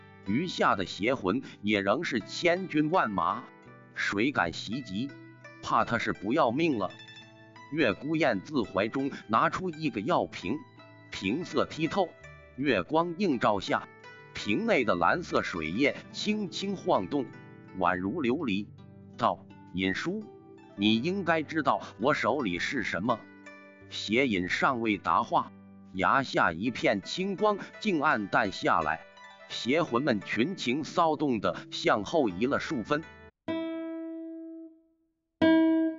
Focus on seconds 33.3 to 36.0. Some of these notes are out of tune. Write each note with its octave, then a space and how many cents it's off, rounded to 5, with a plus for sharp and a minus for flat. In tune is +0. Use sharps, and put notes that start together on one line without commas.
E4 -15
E4 -35